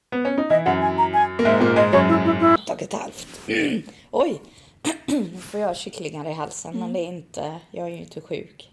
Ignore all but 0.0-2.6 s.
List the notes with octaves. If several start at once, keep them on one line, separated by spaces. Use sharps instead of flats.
B3
C#4
D#4
E3 E4 D#5
F#2 F#3 F#5
G#5
A#5
G#5
A#3
G#2 G#3 E5
A#2 A#3
G#2 G#3 D#5
F#2 F#3 C#5
E4
E4
E4